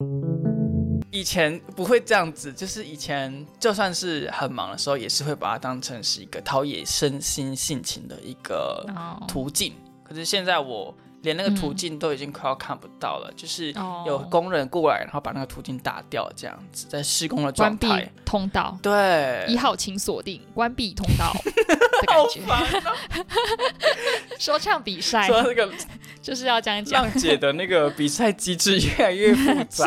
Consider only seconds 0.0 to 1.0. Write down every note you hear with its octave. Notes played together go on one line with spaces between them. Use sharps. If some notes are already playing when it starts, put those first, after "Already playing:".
C#3
E3
A3
F2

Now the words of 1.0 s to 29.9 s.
以前不会这样子，就是以前就算是很忙的时候，也是会把它当成是一个陶冶身心性情的一个途径。可是现在我。连那个途径都已经快要看不到了，就是有工人过来，然后把那个途径打掉，这样子在施工的状态。关闭通道。对。一号请锁定，关闭通道的感觉。说唱比赛。说那个就是要这样讲。浪姐的那个比赛机制越来越复杂。